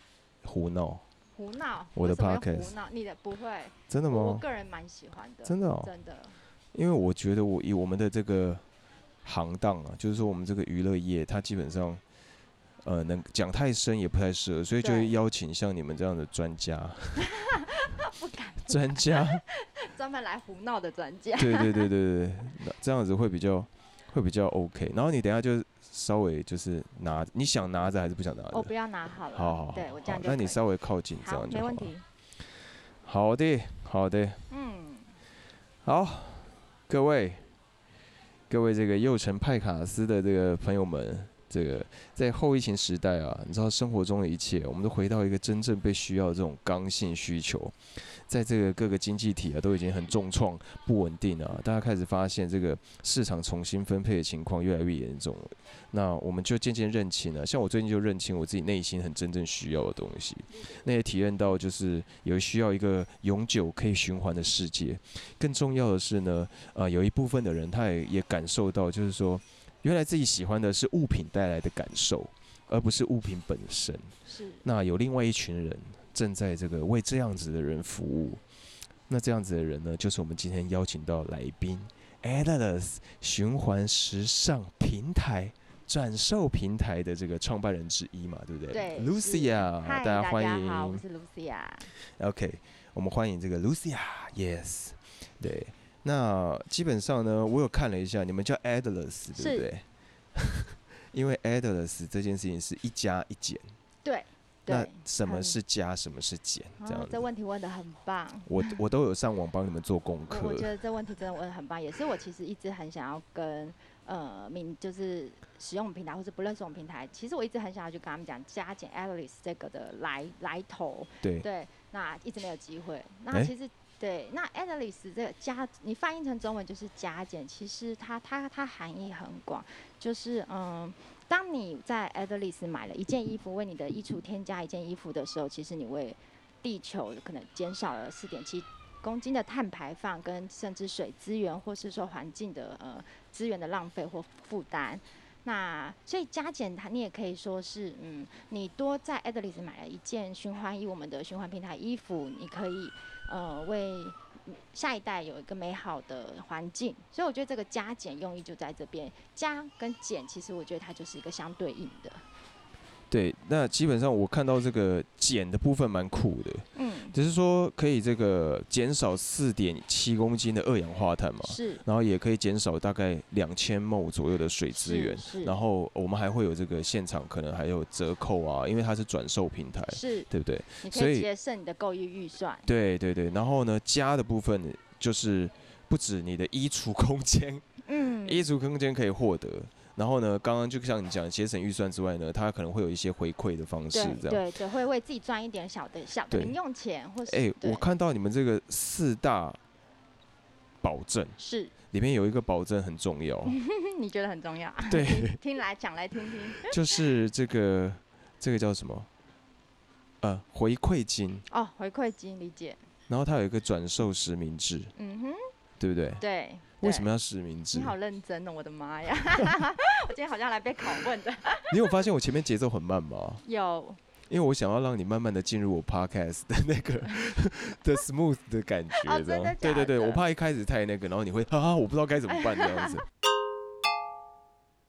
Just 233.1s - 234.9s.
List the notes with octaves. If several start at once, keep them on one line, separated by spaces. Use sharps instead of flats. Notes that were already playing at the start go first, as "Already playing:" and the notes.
G#4 C5 A#5 C6 D#6 G6
F5 G#5 A5 D6